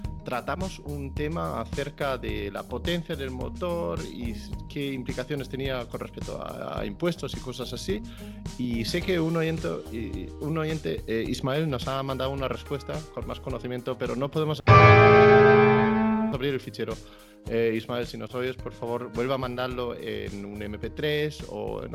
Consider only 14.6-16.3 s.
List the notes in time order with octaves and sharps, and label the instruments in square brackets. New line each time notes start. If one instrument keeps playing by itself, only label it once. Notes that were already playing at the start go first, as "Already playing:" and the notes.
[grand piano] A1 [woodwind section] C3 G#4 G5 [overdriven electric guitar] A3 [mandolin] C#5 D5 D6